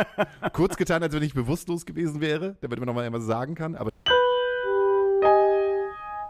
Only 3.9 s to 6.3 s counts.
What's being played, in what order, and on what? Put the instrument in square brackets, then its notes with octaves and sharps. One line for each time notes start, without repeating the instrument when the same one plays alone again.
[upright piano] B4 G6 F#7
[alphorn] G4
[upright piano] D#5 G#5